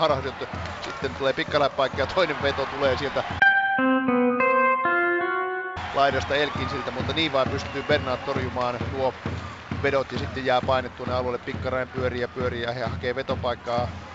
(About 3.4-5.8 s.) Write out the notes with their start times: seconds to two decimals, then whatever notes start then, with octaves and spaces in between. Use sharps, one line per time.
3.42 G5
3.78 C4
4.08 B3
4.40 C5
4.85 F4
5.21 F#4